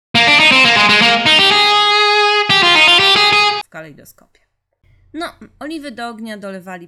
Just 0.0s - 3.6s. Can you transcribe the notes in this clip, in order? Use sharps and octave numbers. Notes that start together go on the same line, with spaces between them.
A#3
D4
D#4
C4
A#3
G#3
G#3
A#3
D#4
G4
G#4
G4
F4
D#4
F4
G4
G#4
G#4